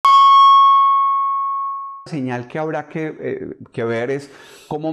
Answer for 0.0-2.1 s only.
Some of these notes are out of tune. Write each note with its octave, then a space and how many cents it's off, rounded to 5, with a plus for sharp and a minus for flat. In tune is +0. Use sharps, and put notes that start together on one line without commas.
C#6 -15